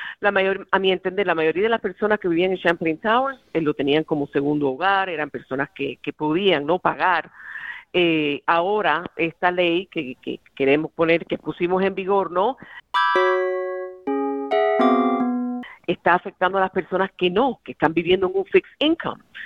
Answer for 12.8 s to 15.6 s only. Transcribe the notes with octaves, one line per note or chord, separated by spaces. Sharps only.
B5 D6 E6 G6 G#6
F#4 C#5 B6
C#4 G#4
G#4 E5 F#5
B3 C4 F#4 G#4 F5 D6
B3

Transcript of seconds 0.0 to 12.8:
La mayor, a mi entender, la mayoría de las personas que vivían en Champlain Towers eh, lo tenían como segundo hogar, eran personas que, que podían no pagar. Eh, ahora esta ley que, que queremos poner, que pusimos en vigor, no,